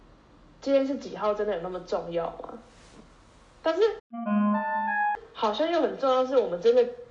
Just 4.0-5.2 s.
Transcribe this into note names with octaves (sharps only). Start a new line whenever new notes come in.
A#3
G#3
A5
G#5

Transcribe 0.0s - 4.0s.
今天是几号？真的有那么重要吗？但是